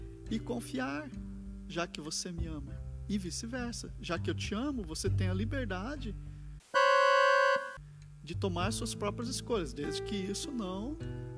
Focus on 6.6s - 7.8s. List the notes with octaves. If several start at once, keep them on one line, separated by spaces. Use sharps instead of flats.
C5 C#5 B5 F#6 G6